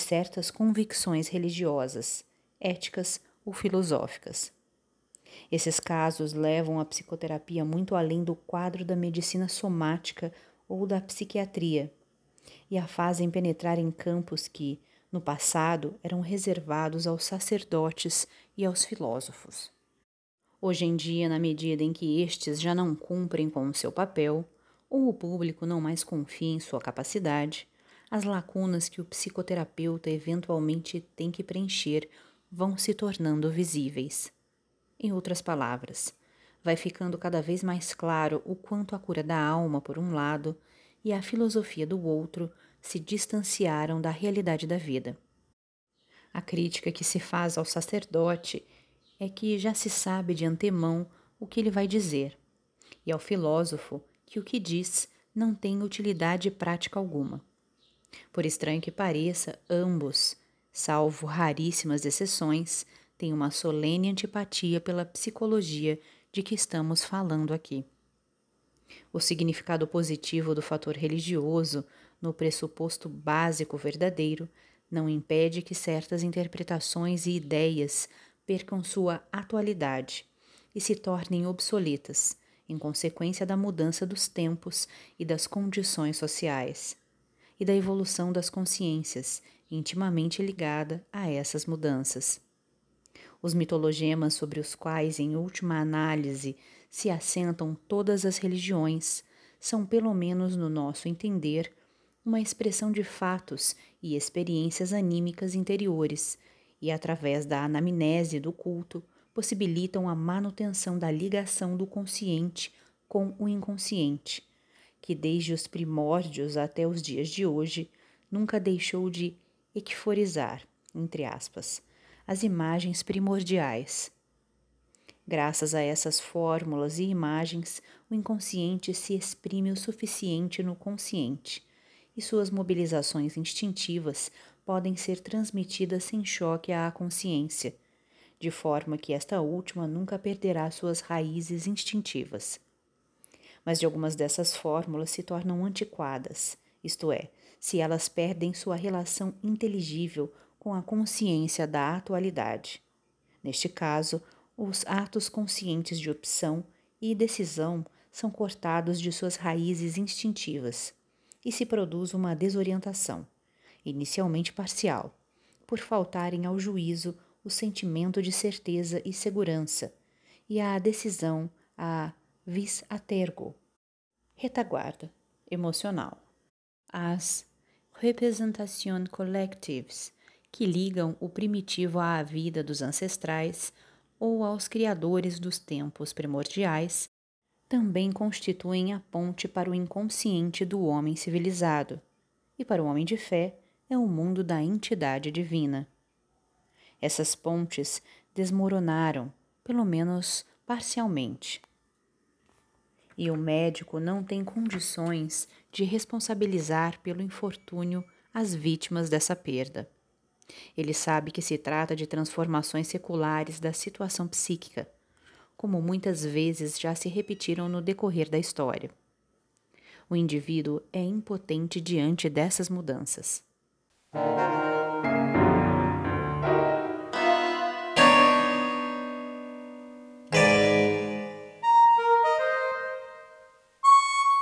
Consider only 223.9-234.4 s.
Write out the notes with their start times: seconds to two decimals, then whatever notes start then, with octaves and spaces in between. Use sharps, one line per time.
224.14 A#2 D3 D#3
224.37 F4 F#4 A#4 C5
224.51 D#3 A#4
225.03 C#3 A#3 E5 G#5 C7
225.34 B1 F#2 B2 D3 F3 G3
226.04 D2
226.42 D#4 E4 F#4 G4 A#4 E5
227.13 B3 D#4 F4 E5 F#6
227.97 B3 D4 D#4 C#5
230.33 G#2 B4 D5
231.63 A#5
231.98 A#4
232.24 D#5
232.39 C5
233.84 C#6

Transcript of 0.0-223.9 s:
certas convicções religiosas, éticas ou filosóficas. Esses casos levam a psicoterapia muito além do quadro da medicina somática ou da psiquiatria e a fazem penetrar em campos que, no passado, eram reservados aos sacerdotes e aos filósofos. Hoje em dia, na medida em que estes já não cumprem com o seu papel, ou o público não mais confia em sua capacidade, as lacunas que o psicoterapeuta eventualmente tem que preencher vão se tornando visíveis. Em outras palavras, vai ficando cada vez mais claro o quanto a cura da alma, por um lado, e a filosofia do outro se distanciaram da realidade da vida. A crítica que se faz ao sacerdote é que já se sabe de antemão o que ele vai dizer, e ao filósofo que o que diz não tem utilidade prática alguma. Por estranho que pareça, ambos, salvo raríssimas exceções, têm uma solene antipatia pela psicologia de que estamos falando aqui. O significado positivo do fator religioso, no pressuposto básico verdadeiro, não impede que certas interpretações e ideias percam sua atualidade e se tornem obsoletas, em consequência da mudança dos tempos e das condições sociais, e da evolução das consciências, intimamente ligada a essas mudanças. Os mitologemas sobre os quais, em última análise, se assentam todas as religiões, são, pelo menos no nosso entender, uma expressão de fatos e experiências anímicas interiores e, através da anamnese do culto, possibilitam a manutenção da ligação do consciente com o inconsciente, que desde os primórdios até os dias de hoje nunca deixou de equiforizar, entre aspas, as imagens primordiais. Graças a essas fórmulas e imagens, o inconsciente se exprime o suficiente no consciente e suas mobilizações instintivas podem ser transmitidas sem choque à consciência, de forma que esta última nunca perderá suas raízes instintivas. Mas de algumas dessas fórmulas se tornam antiquadas, isto é, se elas perdem sua relação inteligível com a consciência da atualidade. Neste caso, os atos conscientes de opção e decisão são cortados de suas raízes instintivas e se produz uma desorientação, inicialmente parcial, por faltarem ao juízo o sentimento de certeza e segurança, e a decisão a vis atergo, retaguarda emocional. As representações collectives, que ligam o primitivo à vida dos ancestrais ou aos criadores dos tempos primordiais, também constituem a ponte para o inconsciente do homem civilizado, e para o homem de fé é o mundo da entidade divina. Essas pontes desmoronaram, pelo menos parcialmente. E o médico não tem condições de responsabilizar pelo infortúnio as vítimas dessa perda. Ele sabe que se trata de transformações seculares da situação psíquica como muitas vezes já se repetiram no decorrer da história. O indivíduo é impotente diante dessas mudanças.